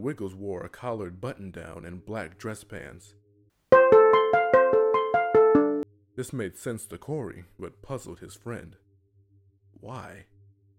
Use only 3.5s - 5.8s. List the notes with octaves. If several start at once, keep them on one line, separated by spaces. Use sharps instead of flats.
C5
A4
C6
F5
C5
A4
C6
F5
A4
D4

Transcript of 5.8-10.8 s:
This made sense to Corey, but puzzled his friend. Why?